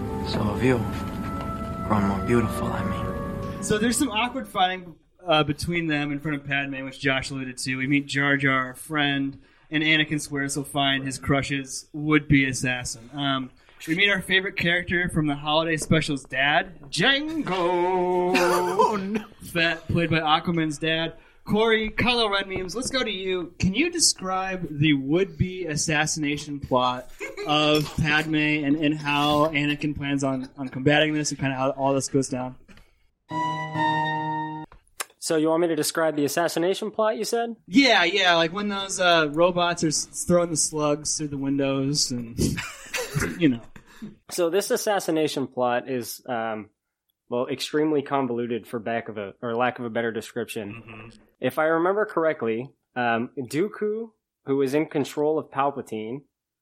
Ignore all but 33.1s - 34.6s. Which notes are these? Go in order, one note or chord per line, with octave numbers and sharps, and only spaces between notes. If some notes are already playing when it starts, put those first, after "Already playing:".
D#3 B5
D#3 A#5